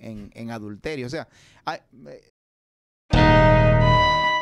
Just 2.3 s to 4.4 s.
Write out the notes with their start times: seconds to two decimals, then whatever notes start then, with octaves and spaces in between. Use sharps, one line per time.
3.13 D#1 D#2 G#2 D#4
3.83 B5